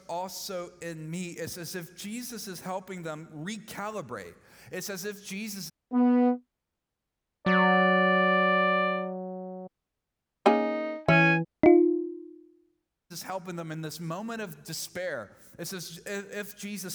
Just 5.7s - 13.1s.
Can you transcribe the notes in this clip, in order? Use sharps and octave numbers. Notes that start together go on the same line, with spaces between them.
B3
F#3 D5
A#3 C#4 D#4 G#4
E3 C#4 E5 G#5
D#4 F4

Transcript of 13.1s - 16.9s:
is helping them in this moment of despair. It's as if Jesus